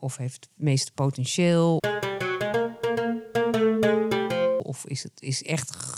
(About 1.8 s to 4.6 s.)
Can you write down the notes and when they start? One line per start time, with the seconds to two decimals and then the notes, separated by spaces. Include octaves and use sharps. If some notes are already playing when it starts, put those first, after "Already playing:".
1.84 G#3
2.03 G3
2.21 F#3
2.41 G#3
2.54 A#3
2.83 A#3
2.97 A#3
3.35 A#3
3.54 A3
3.83 G#3
4.11 G3
4.30 F3